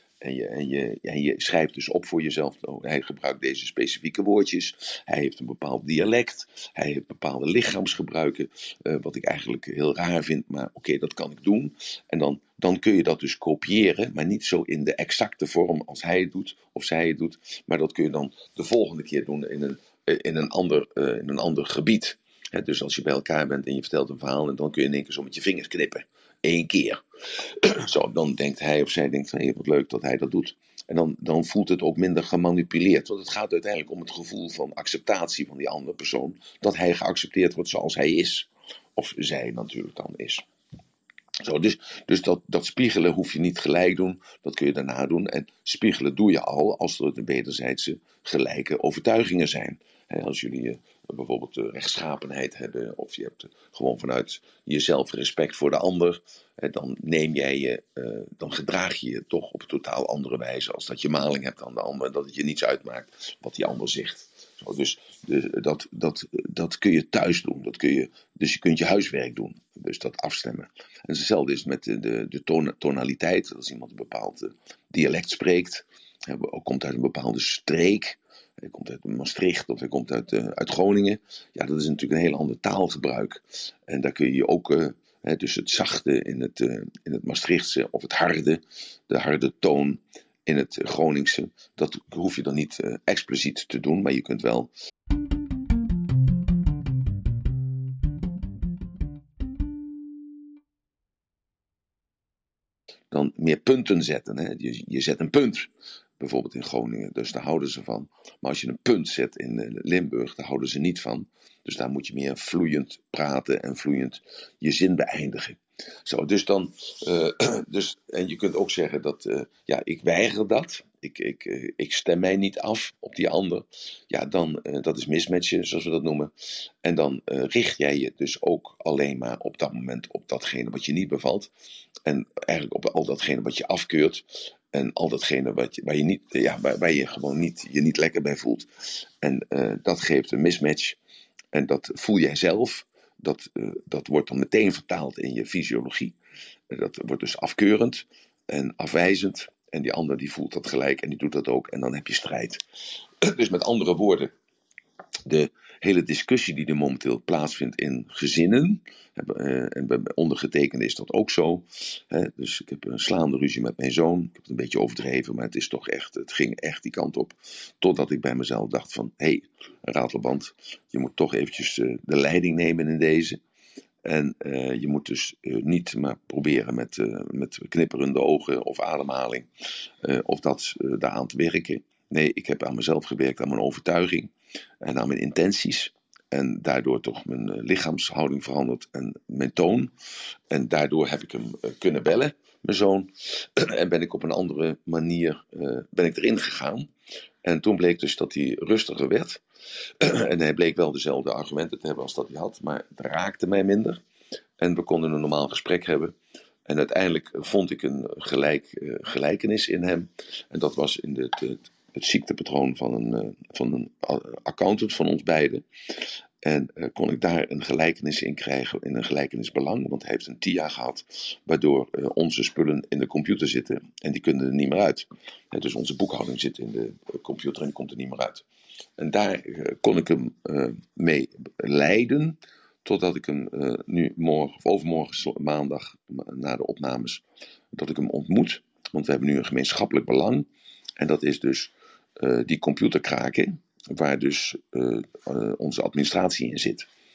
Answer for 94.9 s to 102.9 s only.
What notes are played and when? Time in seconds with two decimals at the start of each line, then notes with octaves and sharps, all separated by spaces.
95.10 D4
95.31 D4
95.51 C4
95.70 A#3
95.89 F3
96.09 C3
96.28 F3
96.48 F3
96.66 D3
96.86 C3
97.06 G2
97.26 A#2
97.45 C3
98.03 D3
98.23 F3
98.43 G2
98.62 F3
98.81 F3
99.01 D3
99.40 C4
99.60 D4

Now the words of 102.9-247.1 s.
dan meer punten zetten. Hè? Je, je zet een punt, bijvoorbeeld in Groningen, dus daar houden ze van. Maar als je een punt zet in uh, Limburg, daar houden ze niet van. Dus daar moet je meer vloeiend praten en vloeiend je zin beëindigen. Zo, dus dan, uh, dus, en je kunt ook zeggen dat, uh, ja, ik weiger dat. Ik, ik, ik stem mij niet af op die ander. Ja, dan, dat is mismatchen, zoals we dat noemen. En dan richt jij je dus ook alleen maar op dat moment op datgene wat je niet bevalt. En eigenlijk op al datgene wat je afkeurt. En al datgene wat je, waar, je niet, ja, waar, waar je gewoon niet, je niet lekker bij voelt. En dat geeft een mismatch. En dat voel jij zelf dat, uh, dat wordt dan meteen vertaald in je fysiologie. Dat wordt dus afkeurend en afwijzend. En die ander die voelt dat gelijk en die doet dat ook. En dan heb je strijd. dus met andere woorden, de hele discussie die er momenteel plaatsvindt in gezinnen. Uh, en bij ondergetekende is dat ook zo. Dus ik heb een slaande ruzie met mijn zoon. Ik heb het een beetje overdreven, maar het is toch echt, het ging echt die kant op. Totdat ik bij mezelf dacht van, hé, hey, ratelband, je moet toch eventjes uh, de leiding nemen in deze. En uh, je moet dus niet maar proberen met, uh, met knipperende ogen of ademhaling of dat daaraan te werken. Nee, ik heb aan mezelf gewerkt, aan mijn overtuiging en aan mijn intenties. En daardoor toch mijn uh, lichaamshouding veranderd en mijn toon. En daardoor heb ik hem uh, kunnen bellen, mijn zoon. en ben ik op een andere manier uh, ben ik erin gegaan. En toen bleek dus dat hij rustiger werd. en hij bleek wel dezelfde argumenten te hebben als dat hij had, maar het raakte mij minder. En we konden een normaal gesprek hebben. En uiteindelijk vond ik een gelijk, gelijkenis in hem. En dat was in het, het het ziektepatroon van een, uh, van een accountant van ons beiden. En uh, kon ik daar een gelijkenis in krijgen, in een gelijkenisbelang. Want hij heeft een TIA gehad, waardoor uh, onze spullen in de computer zitten. En die kunnen er niet meer uit. Dus onze boekhouding zit in de computer en komt er niet meer uit. En daar kon ik hem mee leiden. Totdat ik hem nu morgen, of overmorgen maandag, na de opnames, dat ik hem ontmoet. Want we hebben nu een gemeenschappelijk belang. En dat is dus uh, die computerkraken, waar dus uh, uh, onze administratie in zit.